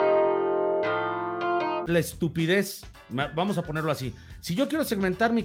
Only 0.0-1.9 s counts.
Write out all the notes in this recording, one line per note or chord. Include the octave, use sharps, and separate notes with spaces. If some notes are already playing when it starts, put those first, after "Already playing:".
Already playing: C3 F3 A3 D#4
A2 F3 A3
F4
D#4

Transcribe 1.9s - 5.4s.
la estupidez, vamos a ponerlo así. Si yo quiero segmentar mi